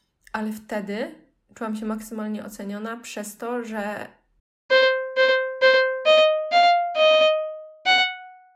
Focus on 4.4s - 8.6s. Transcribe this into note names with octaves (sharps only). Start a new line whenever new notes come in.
C5
C5
C5
D#5
F5
D#5
F#5